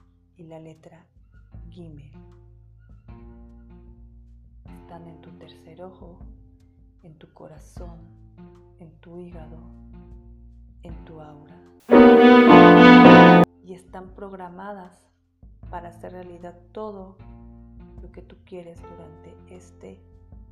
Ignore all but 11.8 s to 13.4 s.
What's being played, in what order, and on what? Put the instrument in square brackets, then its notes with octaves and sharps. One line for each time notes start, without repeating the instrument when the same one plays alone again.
[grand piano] A#3 D#4 G4 A#4 C#5 [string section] B3
[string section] B3
[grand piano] F3 A3 D4 F4 [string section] B3
[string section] B3
[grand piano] F3 A3 C4 D#4 F#4 [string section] B3